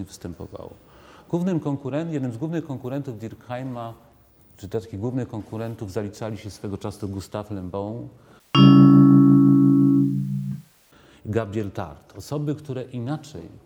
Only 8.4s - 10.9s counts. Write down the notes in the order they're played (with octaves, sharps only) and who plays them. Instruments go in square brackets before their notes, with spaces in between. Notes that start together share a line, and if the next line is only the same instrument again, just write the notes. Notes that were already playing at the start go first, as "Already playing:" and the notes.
[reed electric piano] C#3 G3 [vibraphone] C#4 E4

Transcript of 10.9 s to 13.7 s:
i Gabriel Tart. Osoby, które inaczej